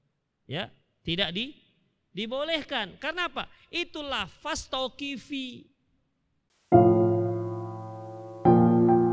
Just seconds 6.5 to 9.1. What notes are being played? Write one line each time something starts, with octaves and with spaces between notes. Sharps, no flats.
A2 F3 F5
A#2 F3 G5
G5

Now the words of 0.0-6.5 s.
Ya, tidak di dibolehkan. Karena apa? Itu lafaz tauqifi.